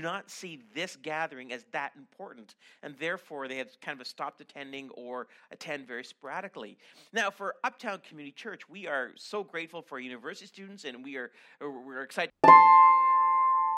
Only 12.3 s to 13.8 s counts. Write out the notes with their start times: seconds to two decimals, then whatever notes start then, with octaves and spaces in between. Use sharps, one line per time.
12.44 A5 C6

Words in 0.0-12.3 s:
not see this gathering as that important. And therefore, they have kind of stopped attending or attend very sporadically. Now, for Uptown Community Church, we are so grateful for university students, and we are we're excited